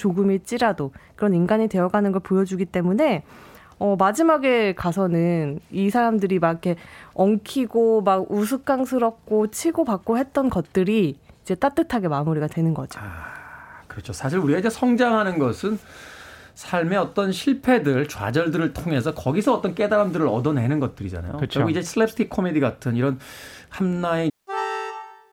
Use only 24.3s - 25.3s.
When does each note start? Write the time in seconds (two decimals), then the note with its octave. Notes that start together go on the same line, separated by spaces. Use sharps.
24.49 G4
24.52 A4
24.56 A#5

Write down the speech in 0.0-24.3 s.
조금일지라도 그런 인간이 되어가는 걸 보여주기 때문에 어, 마지막에 가서는 이 사람들이 막 이렇게 엉키고 막 우스꽝스럽고 치고받고 했던 것들이 이제 따뜻하게 마무리가 되는 거죠. 그렇죠. 사실 우리가 이제 성장하는 것은 삶의 어떤 실패들, 좌절들을 통해서 거기서 어떤 깨달음들을 얻어내는 것들이잖아요. 그렇죠. 결국 이제 슬랩스틱 코미디 같은 이런 한나의